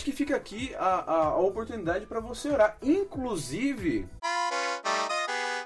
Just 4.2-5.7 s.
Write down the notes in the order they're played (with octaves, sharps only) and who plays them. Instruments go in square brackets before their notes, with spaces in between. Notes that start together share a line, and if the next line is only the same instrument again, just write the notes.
[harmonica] F4 B5
C#4 F4 B4
G3 A3 D#4
F4 D#5 D#6
B3 G4 G#4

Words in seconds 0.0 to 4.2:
que fica aqui a, a, a oportunidade para você orar, inclusive